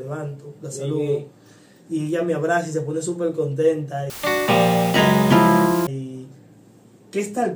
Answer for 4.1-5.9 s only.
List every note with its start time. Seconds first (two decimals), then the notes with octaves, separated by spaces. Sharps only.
4.24 D4 F#4
4.48 A#2 F3 G3
4.94 C#2 F#2 G#3 G#4 A#5 B5
5.30 F3 E4 F4